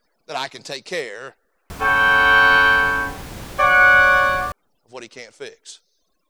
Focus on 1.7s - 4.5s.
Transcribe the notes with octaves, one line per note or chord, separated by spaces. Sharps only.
C#4 A4 F#5 G5 B5
C#5 D5 F#5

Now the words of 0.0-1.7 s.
that I can take care